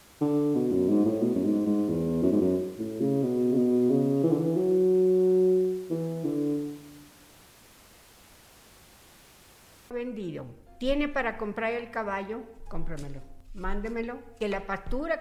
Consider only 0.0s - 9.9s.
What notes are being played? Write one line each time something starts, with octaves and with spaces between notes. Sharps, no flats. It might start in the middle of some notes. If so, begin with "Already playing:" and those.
D3
B2
F#2
G#2
A2
B2
F#2
G#2
G#2
E2
F#2
G#2
F#2
A2
C#3
B2
C#3
B2
C#3
E3
D3
E3
F#3
E3
D3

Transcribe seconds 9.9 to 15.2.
vendido? ¿Tiene para comprar el caballo? Cómpramelo. Mándemelo. Que la pastura,